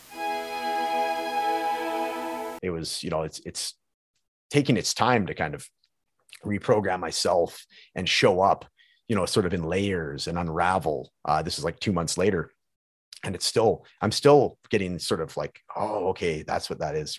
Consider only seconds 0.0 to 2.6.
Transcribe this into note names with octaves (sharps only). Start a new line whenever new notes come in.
B3 E4 G#4 G#5
B3 E4 A4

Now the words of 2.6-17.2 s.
It was, you know, it's it's taking its time to kind of reprogram myself and show up, you know, sort of in layers and unravel. Uh, this is like two months later. And it's still, I'm still getting sort of like, oh, okay, that's what that is,